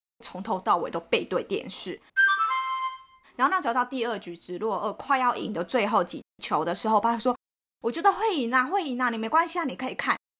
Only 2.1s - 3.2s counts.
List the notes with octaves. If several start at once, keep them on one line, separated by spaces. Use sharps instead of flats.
G6
D6
E6
C6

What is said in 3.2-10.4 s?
然后那时候到第二局直落二快要赢的最后几球的时候，我爸说：“我觉得会赢啊，会赢啊，你没关系啊，你可以看。”